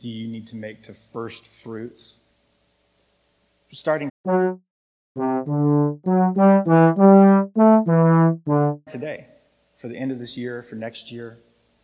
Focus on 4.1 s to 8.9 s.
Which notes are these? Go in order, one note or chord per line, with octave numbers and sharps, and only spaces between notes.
F#3
C3
D3
F#3
G3
E3
G3
A3
E3
D3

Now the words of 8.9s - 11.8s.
today, for the end of this year, for next year,